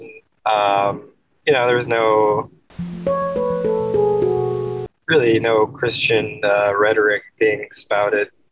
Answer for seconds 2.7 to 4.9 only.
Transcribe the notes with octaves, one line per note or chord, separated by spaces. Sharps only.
F3
A3
F3 C#5
F3
A3 B4
F3
A3 A4
B2
B2 G#4
A3
B2 F#4
B2
A3
A3